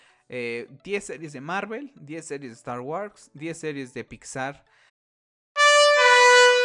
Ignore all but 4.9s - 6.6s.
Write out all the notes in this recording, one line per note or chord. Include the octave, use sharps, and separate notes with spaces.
D5
B4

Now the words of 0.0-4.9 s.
10 eh, series de Marvel, 10 series de Star Wars, 10 series de Pixar